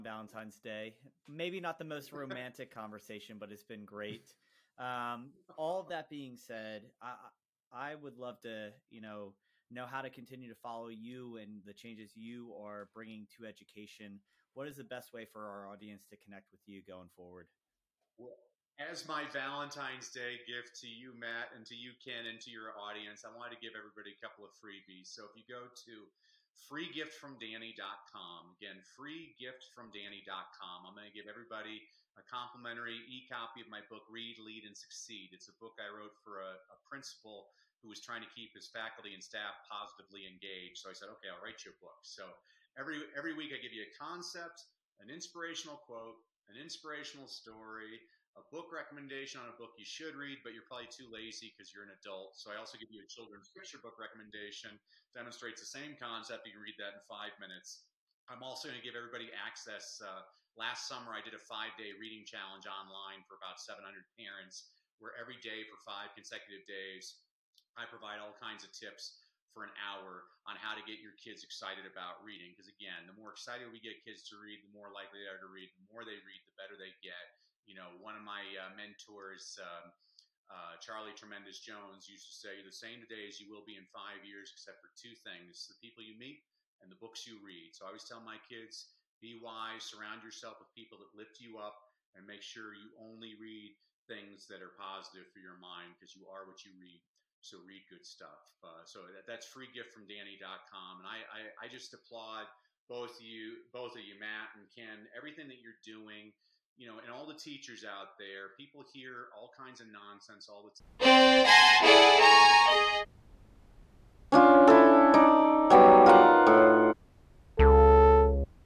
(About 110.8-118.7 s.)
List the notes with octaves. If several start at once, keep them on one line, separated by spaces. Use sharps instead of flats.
C4 C5 D5 G5
F#5 G#5 A5 C6 G#6 A#6
E4 G#4 A4 D5 F#5 G#5
G#5 A#5 C#6
G#4 D#5
C#4 D4 F4
E4 A4
D#4 D5
F#3 G3 B3
F4 A#4 F#5
A2
C#2 A4